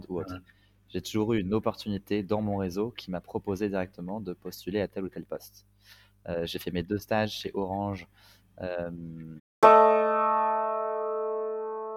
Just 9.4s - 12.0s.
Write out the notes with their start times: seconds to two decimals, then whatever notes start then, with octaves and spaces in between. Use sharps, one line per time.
9.63 A3 D#5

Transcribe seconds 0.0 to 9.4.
ou autre. J'ai toujours eu une opportunité dans mon réseau qui m'a proposé directement de postuler à tel ou tel poste. Euh, j'ai fait mes deux stages chez Orange.